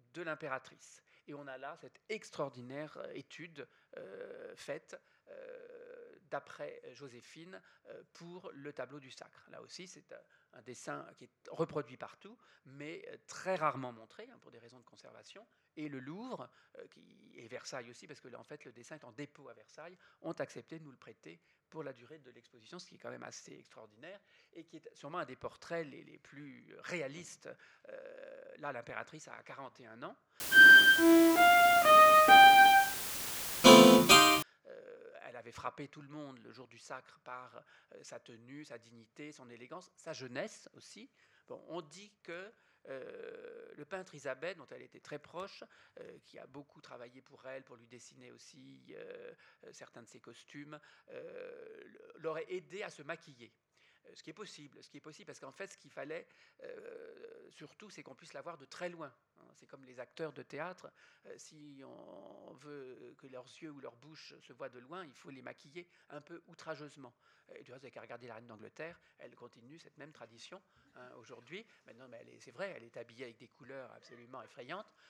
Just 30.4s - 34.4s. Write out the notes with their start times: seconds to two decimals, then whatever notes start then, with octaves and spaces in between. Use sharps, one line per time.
30.54 G6
30.98 E4
31.38 F5
31.84 D#5
32.29 G5
33.64 E3 F3 A3 B3 C4 E4
34.09 D#4 G4 D#5 F5 G5 C6